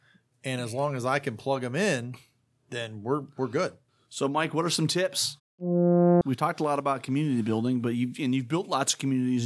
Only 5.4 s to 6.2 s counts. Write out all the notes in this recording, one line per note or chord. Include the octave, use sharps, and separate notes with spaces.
F3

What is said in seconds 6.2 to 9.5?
We've talked a lot about community building, but you've and you've built lots of communities